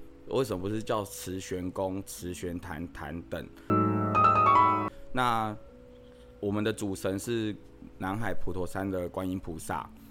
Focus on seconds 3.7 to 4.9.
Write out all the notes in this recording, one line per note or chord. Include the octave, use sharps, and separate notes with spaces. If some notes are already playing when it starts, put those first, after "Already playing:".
Already playing: G#2 F#3 A3 D#4 E6
D#6
E6
D#6
C#6
B5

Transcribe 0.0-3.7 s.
为什么不是叫慈玄宫、慈玄坛坛等？